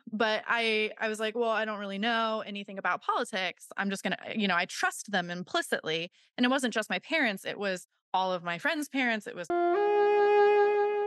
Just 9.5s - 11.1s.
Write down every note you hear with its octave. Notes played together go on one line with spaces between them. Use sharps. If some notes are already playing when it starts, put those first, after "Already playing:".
Already playing: F4
G#4